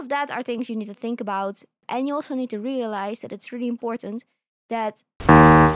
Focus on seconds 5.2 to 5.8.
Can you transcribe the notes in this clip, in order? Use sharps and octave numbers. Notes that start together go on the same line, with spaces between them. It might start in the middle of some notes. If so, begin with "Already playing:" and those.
D#2